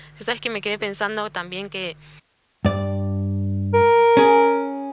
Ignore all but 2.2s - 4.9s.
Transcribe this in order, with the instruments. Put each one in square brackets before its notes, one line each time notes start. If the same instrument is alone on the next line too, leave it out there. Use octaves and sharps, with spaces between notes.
[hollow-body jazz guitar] G2 D5
[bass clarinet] A#4
[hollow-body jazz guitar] C#4 G#4